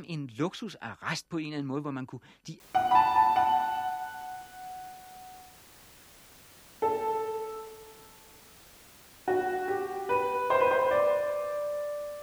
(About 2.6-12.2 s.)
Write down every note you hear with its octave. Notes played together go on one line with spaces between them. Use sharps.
F#5
B5
A5
A5
F#5
A4
F#4
G4
B4
C5
B4
C5
D5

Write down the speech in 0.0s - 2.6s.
en luksusarrest på en eller anden måde, hvor man kunne, de